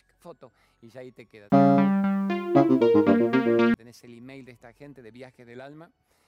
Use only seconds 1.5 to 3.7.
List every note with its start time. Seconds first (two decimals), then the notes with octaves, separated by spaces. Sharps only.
1.52 C#3 G3
1.78 G3
2.04 G3
2.30 F4
2.55 C#3 E4
2.69 C3
2.81 A#2 A#4
2.94 G#2
3.07 G2 A#3
3.20 A#2
3.33 C3 A#3
3.45 A#2
3.59 A#3